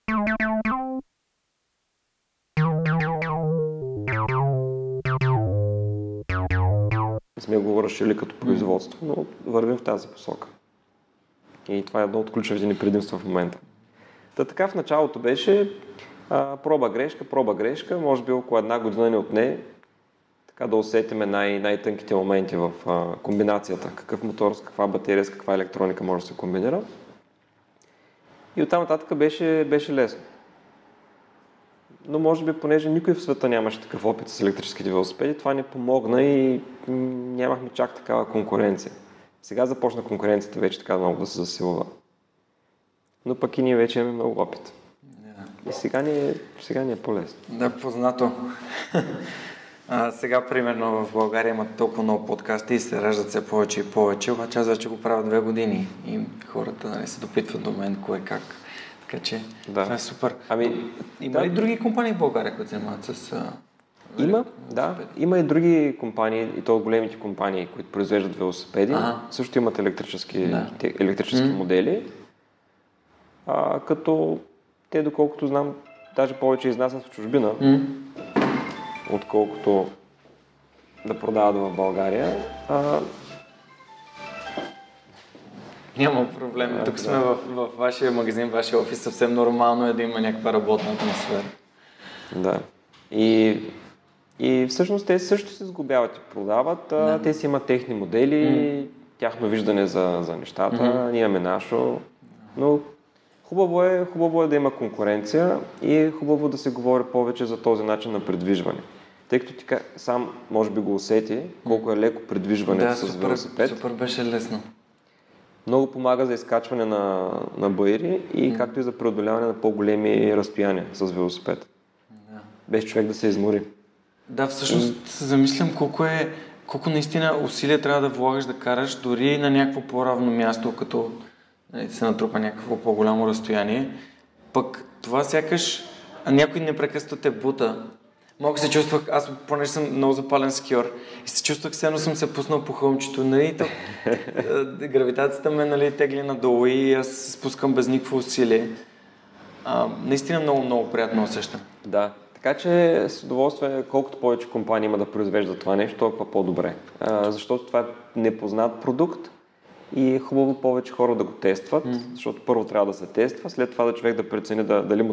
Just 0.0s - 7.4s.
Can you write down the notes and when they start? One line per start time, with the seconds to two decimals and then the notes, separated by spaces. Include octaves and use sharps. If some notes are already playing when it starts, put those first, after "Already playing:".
0.08 A3
0.18 G#3
0.27 A3
0.40 A3
0.65 A3
0.71 C4
2.57 D#3
2.65 E3
2.71 D#3
2.78 E3
2.86 D#3
2.93 E3
3.00 D#3
3.07 E3
3.15 D#3
3.22 E3
3.29 D#3
3.36 E3
3.43 D#3
3.51 E3
3.58 D#3
3.82 C3
3.96 G#2
4.08 C3
4.12 A2
4.28 C3
4.40 C#3
4.53 C3
5.05 C3
5.21 C3
5.36 A2
5.47 F#2
5.52 G#2
6.29 F#2
6.50 F#2
6.71 G#2
6.91 A2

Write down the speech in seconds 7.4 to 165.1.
не сме го разшили като производство, но вървим в тази посока. И това е едно от ключовите ни предимства в момента. Та така в началото беше а, проба грешка, проба грешка, може би около една година ни отне така да усетиме най- най-тънките моменти в а, комбинацията. Какъв мотор, с каква батерия, с каква електроника може да се комбинира. И оттам нататък беше, беше лесно. Но може би, понеже никой в света нямаше такъв опит с електрическите велосипеди, това не помогна и нямахме чак такава конкуренция. Сега започна конкуренцията вече така много да се засилва. Но пък и ние вече имаме много опит. И сега ни е, сега ни е по-лесно. Да, познато. А, сега, примерно, в България има толкова много подкасти и се раждат все повече и повече, обаче аз вече го правя две години и хората нали, се допитват до мен кое как. Така че да. това е супер. Ами, има да. ли други компании в България, които занимават с... Има, да. Има и други компании, и то големите компании, които произвеждат велосипеди. Ага. Също имат електрически, да. електрически модели. А, като те, доколкото знам, даже повече изнасят в чужбина, mm. Отколкото да продават в България. А... Няма проблем. А, Тук да. сме в, в вашия магазин, в вашия офис. Съвсем нормално е да има някаква работна атмосфера. Да. И, и всъщност те също се сгубяват и продават. Да. Те си имат техни модели, mm. тяхно виждане за, за нещата. Mm-hmm. Ние имаме нашо. Но Хубаво е, хубаво е да има конкуренция и е хубаво да се говори повече за този начин на предвижване. Тъй като ти сам може би го усети, колко е леко предвижването да, с велосипед. Супер беше лесно. Много помага за изкачване на, на байри и mm. както и за преодоляване на по-големи разстояния с велосипед. Да. Без човек да се измори. Да, всъщност се замислям колко е колко наистина усилия трябва да влагаш да караш дори на някакво по-равно място, като нали, се натрупа някакво по-голямо разстояние. Пък това сякаш някой непрекъснато те бута. Мога се чувствах, аз понеже съм много запален скиор и се чувствах, все едно съм се пуснал по хълмчето, нали, то, е, гравитацията ме нали, тегли надолу и аз се спускам без никакво усилие. А, наистина много, много приятно усещам. Да, така че с удоволствие, колкото повече компании има да произвеждат това нещо, толкова по-добре. А, защото това е непознат продукт, и е хубаво повече хора да го тестват, mm. защото първо трябва да се тества, след това да човек да прецени да, дали му